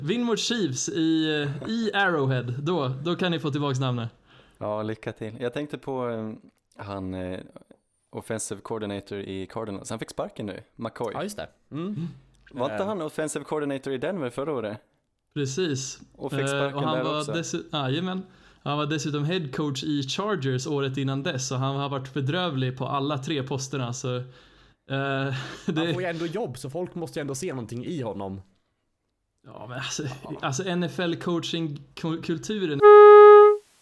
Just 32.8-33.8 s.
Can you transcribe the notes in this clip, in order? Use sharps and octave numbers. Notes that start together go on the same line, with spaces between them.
G#4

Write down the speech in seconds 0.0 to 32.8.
Vinn mot Chiefs i, i Arrowhead, då, då kan ni få tillbaks namnet. Ja, lycka till. Jag tänkte på eh, han, eh, offensive coordinator i Cardinals. Han fick sparken nu, McCoy. Ja, just det. Mm. Var inte Eh. han offensive coordinator i Denver förra året? Precis. Och fick sparken och han där var också? dessu- Jajamän. Han var dessutom head coach i Chargers året innan dess, så han har varit bedrövlig på alla tre posterna. Så, eh, Han får det, ju ändå jobb, så folk måste ju ändå se någonting i honom. Ja, men alltså, alltså NFL coaching kulturen